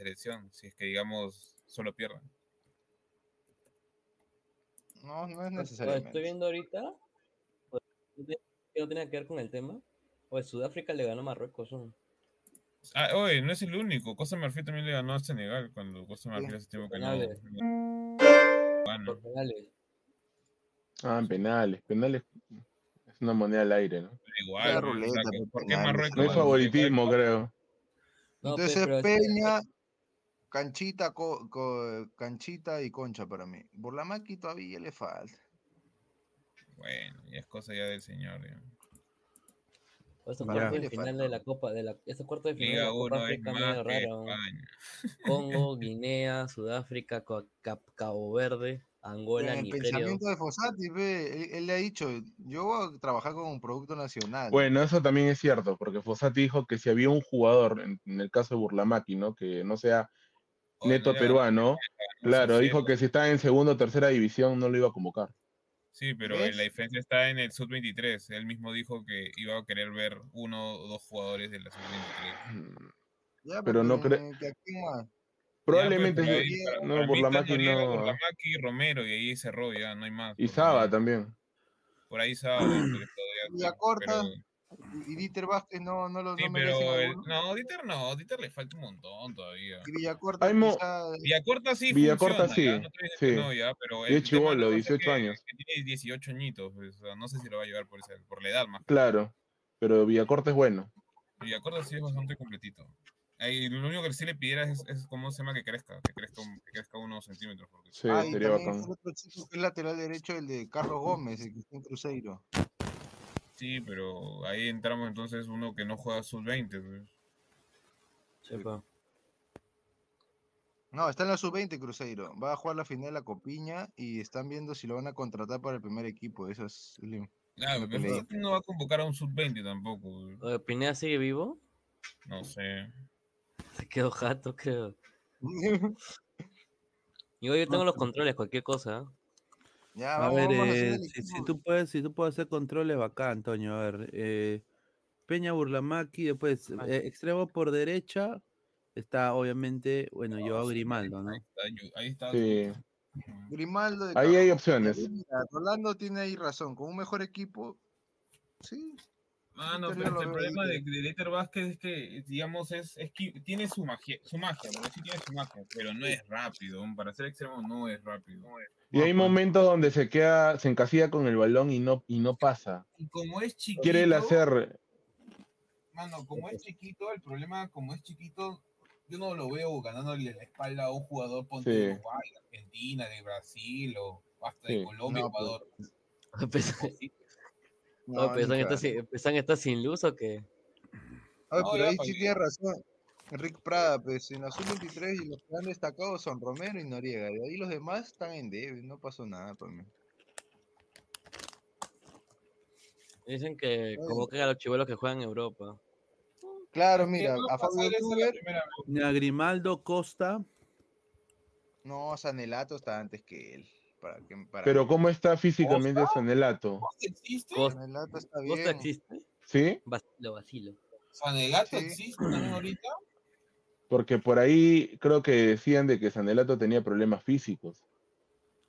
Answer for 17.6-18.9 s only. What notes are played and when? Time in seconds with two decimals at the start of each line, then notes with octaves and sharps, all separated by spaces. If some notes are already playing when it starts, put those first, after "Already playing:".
Already playing: A#3
18.20 D4 A#4 C5 D5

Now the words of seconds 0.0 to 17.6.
selección, si es que, digamos, solo pierdan. No, no es Pues, necesariamente. Estoy viendo ahorita pues, que no tiene que ver con el tema. Pues Sudáfrica le ganó a Marruecos. ¿no? Ah, oye, no es el único. Costa Marfil también le ganó a Senegal cuando Costa Marfil hace tiempo que Penales, no